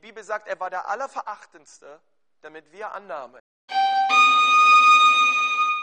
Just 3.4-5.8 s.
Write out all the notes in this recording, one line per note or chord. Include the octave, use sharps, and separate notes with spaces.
G5
D#6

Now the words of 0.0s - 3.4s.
Bibel sagt, er war der Allerverachtendste, damit wir Annahme